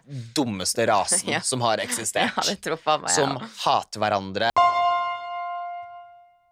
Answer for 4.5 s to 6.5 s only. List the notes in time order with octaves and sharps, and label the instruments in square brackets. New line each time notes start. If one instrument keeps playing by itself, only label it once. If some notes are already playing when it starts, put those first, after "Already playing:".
[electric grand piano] F5 C6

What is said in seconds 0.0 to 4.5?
dummeste rasen Ja. som har ja, eksistert. faen meg som hater hverandre.